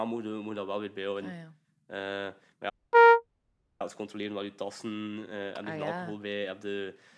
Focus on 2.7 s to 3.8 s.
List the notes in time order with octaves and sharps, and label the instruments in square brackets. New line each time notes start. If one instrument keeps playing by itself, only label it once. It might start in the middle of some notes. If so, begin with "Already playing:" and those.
[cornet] A#4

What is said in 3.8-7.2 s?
ja, ze controleren wel je tassen. eh heb je Ah, alcohol bij? Heb je,